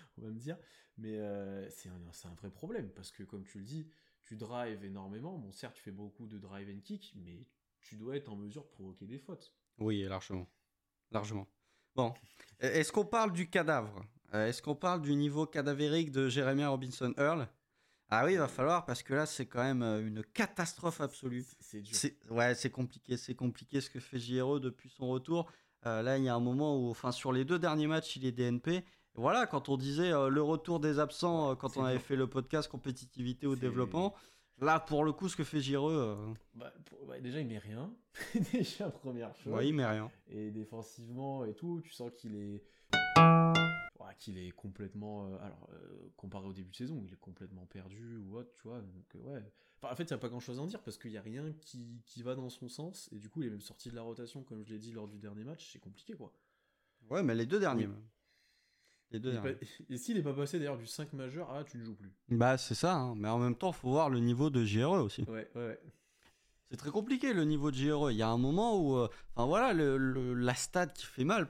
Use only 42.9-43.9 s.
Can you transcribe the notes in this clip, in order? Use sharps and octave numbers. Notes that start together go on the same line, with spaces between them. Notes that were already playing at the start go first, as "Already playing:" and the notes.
F#5
E3
F5